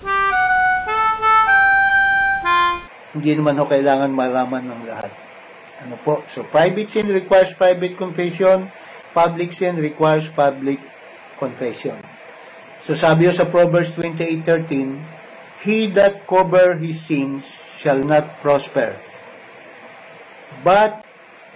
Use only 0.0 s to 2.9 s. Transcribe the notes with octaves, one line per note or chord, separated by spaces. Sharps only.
G4
F#5
F#5
A4
A4
G5
G5
F4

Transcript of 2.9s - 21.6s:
Hindi naman ho kailangan malaman ng lahat. Ano po? So, private sin requires private confession. Public sin requires public confession. So, sabi sa Proverbs 28.13, He that cover his sins shall not prosper. But